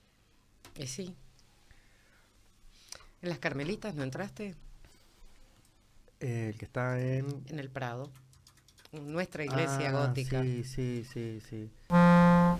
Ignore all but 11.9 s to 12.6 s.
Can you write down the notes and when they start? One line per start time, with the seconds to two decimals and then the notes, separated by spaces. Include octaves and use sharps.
11.91 F3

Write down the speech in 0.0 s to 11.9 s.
¿Y sí? ¿En las Carmelitas no entraste? el que está en... En el Prado. En nuestra iglesia Ah, gótica. Sí, sí, sí, sí.